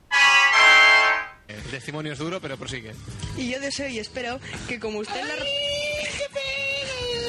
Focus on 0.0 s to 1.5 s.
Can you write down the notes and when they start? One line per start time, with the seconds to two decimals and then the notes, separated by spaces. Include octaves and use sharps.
0.12 C#4 G4 G#5 B5
0.53 C#4 D#4 E4 A4 G5 C6